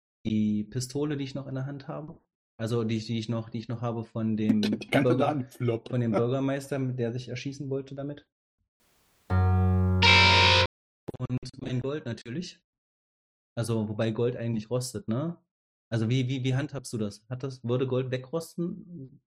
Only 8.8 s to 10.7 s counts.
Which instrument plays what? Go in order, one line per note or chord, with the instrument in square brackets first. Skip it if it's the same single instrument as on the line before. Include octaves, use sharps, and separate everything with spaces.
[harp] F#2
[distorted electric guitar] A#4 C5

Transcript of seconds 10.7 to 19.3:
Und mein Gold natürlich. Also, wobei Gold eigentlich rostet, ne? Also, wie, wie, wie handhabst du das? Hat das, würde Gold wegrosten?